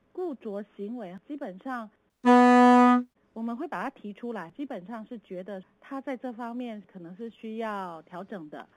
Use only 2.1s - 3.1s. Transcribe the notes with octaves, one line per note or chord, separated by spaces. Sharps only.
B3